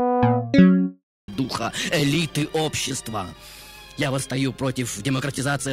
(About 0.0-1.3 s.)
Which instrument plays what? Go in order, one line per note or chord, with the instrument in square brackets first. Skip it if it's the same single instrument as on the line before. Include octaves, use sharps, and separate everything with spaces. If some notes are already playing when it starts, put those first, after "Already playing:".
Already playing: [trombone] B3
[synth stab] A#2
F#3 C#4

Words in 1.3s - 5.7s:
духа, элиты общества. Я восстаю против демократизации